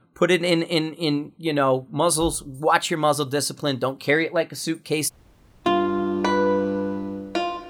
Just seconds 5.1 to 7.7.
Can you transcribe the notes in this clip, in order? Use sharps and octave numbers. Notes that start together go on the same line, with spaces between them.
G2 F4
B4
F4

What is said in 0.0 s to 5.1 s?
Put it in in in you know muzzles. Watch your muzzle discipline. Don't carry it like a suitcase.